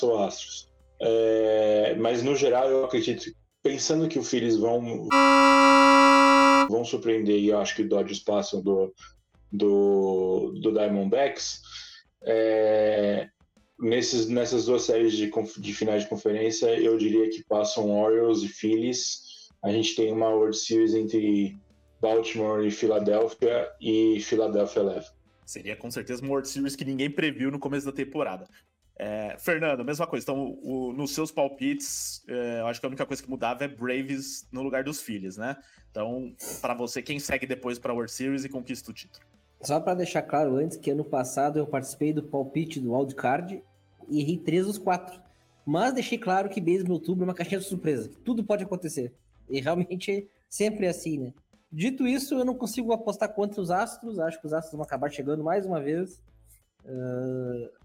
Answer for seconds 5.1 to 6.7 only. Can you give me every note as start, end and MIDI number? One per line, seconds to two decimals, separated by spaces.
5.11 6.62 61
5.11 6.62 83
5.11 6.62 86
5.11 6.62 88
5.11 6.62 89